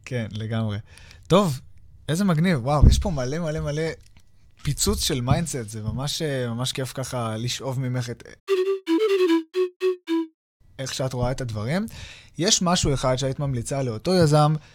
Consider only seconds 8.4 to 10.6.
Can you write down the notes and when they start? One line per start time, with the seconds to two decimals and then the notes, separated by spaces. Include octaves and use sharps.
8.48 G4
8.56 F#4
8.65 G4
8.87 E4
8.99 A4
9.08 G4
9.18 F#4
9.28 E4
9.55 F#4
9.81 F#4
10.08 E4